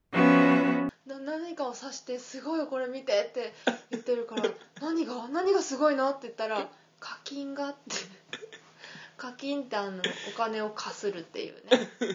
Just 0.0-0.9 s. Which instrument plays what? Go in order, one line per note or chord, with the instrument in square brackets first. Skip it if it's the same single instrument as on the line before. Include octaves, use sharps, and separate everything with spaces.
[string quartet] F3 B3 C#4 F#4 B4 E5